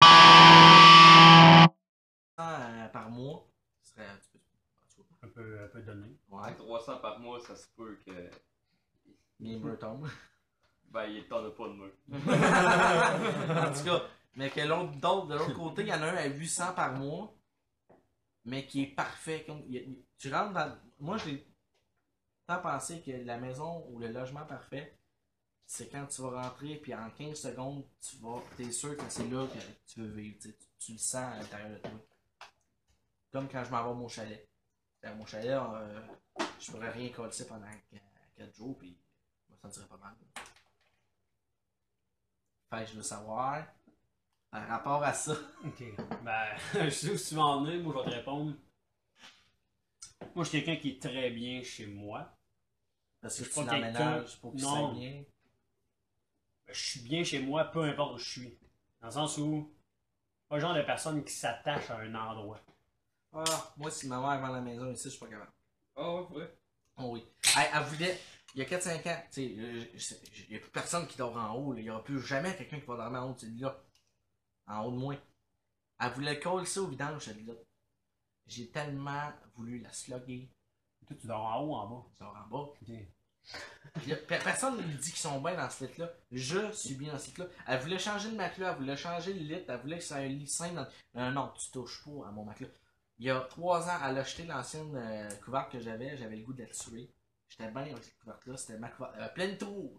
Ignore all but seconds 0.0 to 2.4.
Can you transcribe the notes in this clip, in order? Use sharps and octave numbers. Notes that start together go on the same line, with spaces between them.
E3 F#3